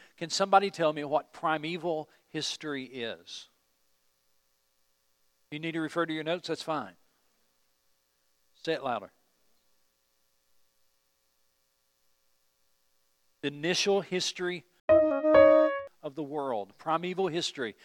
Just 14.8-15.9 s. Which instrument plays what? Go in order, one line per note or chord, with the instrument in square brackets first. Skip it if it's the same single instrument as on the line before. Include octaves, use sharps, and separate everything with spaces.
[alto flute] E4 [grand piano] D#5
[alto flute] D#4
C#4
D#4
[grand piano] C#5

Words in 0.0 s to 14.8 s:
Can somebody tell me what primeval history is? You need to refer to your notes, that's fine. Say it louder. The initial history